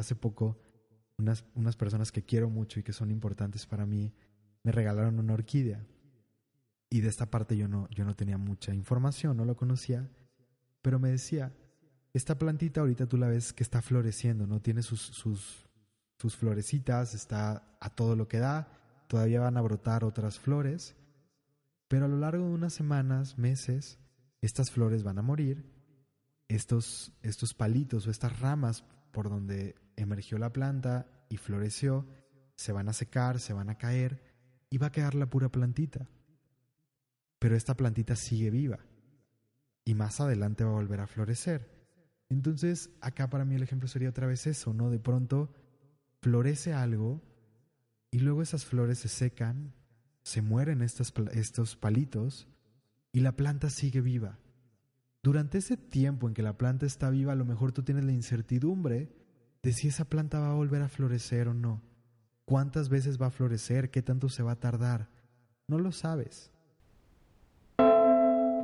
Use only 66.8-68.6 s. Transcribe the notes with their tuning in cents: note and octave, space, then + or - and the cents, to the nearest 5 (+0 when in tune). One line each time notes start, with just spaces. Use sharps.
C4 -20 A4 +0 E5 +25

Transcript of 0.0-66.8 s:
Hace poco, unas, unas personas que quiero mucho y que son importantes para mí me regalaron una orquídea. Y de esta parte yo no, yo no tenía mucha información, no lo conocía, pero me decía, esta plantita ahorita tú la ves que está floreciendo, ¿no? Tiene sus, sus, sus florecitas, está a todo lo que da, todavía van a brotar otras flores, pero a lo largo de unas semanas, meses, estas flores van a morir, estos, estos palitos o estas ramas por donde emergió la planta y floreció, se van a secar, se van a caer y va a quedar la pura plantita. Pero esta plantita sigue viva y más adelante va a volver a florecer. Entonces, acá para mí el ejemplo sería otra vez eso, ¿no? De pronto florece algo y luego esas flores se secan se mueren estos, palitos y la planta sigue viva. Durante ese tiempo en que la planta está viva, a lo mejor tú tienes la incertidumbre de si esa planta va a volver a florecer o no. ¿Cuántas veces va a florecer? ¿Qué tanto se va a tardar? No lo sabes.